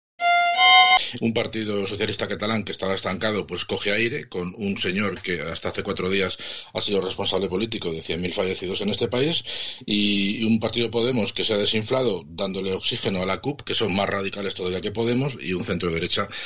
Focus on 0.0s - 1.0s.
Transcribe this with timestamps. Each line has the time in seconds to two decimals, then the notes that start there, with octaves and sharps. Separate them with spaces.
0.22 F5
0.57 F#5 C6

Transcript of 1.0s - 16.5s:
Un partido socialista catalán que estaba estancado pues coge aire con un señor que hasta hace cuatro días ha sido responsable político de 100.000 fallecidos en este país y un partido Podemos que se ha desinflado dándole oxígeno a la CUP que son más radicales todavía que Podemos y un centro derecha